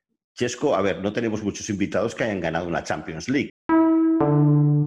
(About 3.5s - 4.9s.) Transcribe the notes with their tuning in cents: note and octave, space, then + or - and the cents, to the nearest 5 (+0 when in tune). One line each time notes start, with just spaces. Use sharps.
E4 -30
D3 +5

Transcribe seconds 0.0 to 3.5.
Chesco, a ver, no tenemos muchos invitados que hayan ganado una Champions League.